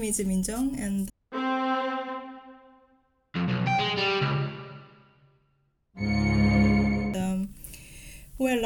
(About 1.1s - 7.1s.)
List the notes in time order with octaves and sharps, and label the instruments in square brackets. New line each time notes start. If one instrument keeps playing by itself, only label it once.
[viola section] C4
[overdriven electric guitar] F2
B1
G5
G#3
G3
C#2
[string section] C#2 G#2 C#3 F4 C#7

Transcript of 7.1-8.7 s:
um, well,